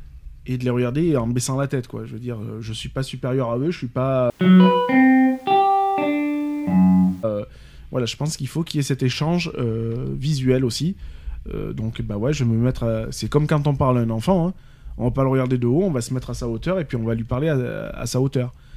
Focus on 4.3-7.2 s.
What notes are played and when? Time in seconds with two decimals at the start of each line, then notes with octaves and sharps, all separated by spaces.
4.41 F#3
4.60 B4
4.89 C4
5.47 G4
5.98 D4
6.67 F#2